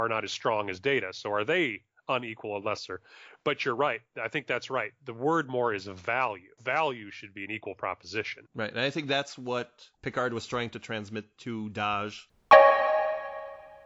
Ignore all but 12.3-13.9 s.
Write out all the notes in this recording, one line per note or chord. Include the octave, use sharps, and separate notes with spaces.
C#5 D#5 G5 G#5 C#6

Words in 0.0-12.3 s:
are not as strong as data? So are they unequal or lesser? But you're right. I think that's right. The word more is value. Value should be an equal proposition. Right. And I think that's what Picard was trying to transmit to Dahj.